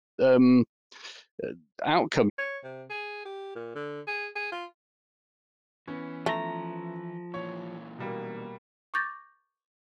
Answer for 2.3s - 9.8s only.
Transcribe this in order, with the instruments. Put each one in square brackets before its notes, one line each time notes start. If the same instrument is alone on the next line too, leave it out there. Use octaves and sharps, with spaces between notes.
[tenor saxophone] C#5
C3
G#4
G4
A#2
D3
G#4
G#4
F4
[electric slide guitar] E3 [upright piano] B3 C#4
[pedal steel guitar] F3 A#5 [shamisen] A3
[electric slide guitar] A#2 E3 [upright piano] C#5
[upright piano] B2 G3 A#3
[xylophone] C#6 D6 G6 A6 A#6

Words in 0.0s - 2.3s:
um, outcome.